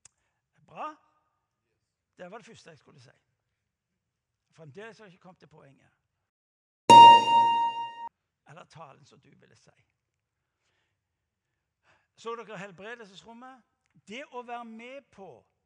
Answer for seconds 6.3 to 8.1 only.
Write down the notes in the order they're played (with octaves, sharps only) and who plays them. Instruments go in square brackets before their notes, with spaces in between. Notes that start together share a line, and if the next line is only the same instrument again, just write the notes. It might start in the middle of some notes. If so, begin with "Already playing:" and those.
[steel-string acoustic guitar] A#5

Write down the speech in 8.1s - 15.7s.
Eller talen som du ville si. Så dere helbredelsesrommet? Det å være med på